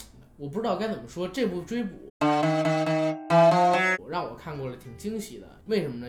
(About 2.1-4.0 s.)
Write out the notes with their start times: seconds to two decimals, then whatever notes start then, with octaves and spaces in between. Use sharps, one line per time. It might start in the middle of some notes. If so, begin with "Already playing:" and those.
2.21 D3
2.43 D#3
2.65 D#3
2.86 D#3
3.30 E3
3.51 F3
3.73 F#3